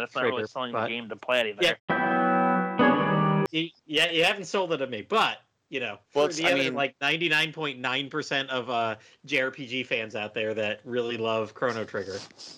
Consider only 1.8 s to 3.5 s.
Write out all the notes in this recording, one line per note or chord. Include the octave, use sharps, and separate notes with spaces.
F#3 B3 E4 G5 G6
B3 D4 G#4 C#5
D#3 G3 D5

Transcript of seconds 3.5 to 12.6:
you, yeah, you haven't sold it to me, but you know, Well, for it's- the I other mean- like ninety nine point nine percent of uh, JRPG fans out there that really love Chrono Trigger.